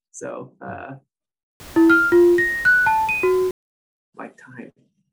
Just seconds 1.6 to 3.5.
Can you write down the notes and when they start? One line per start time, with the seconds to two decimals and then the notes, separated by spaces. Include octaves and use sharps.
1.76 E4
1.90 F6
2.12 F4
2.38 A#6
2.65 F#6
2.86 A5
3.09 D#7
3.23 F#4